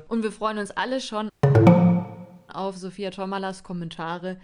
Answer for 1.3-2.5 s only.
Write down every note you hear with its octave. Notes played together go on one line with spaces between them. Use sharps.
C#3
A2
F3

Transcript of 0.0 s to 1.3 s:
Und wir freuen uns alle schon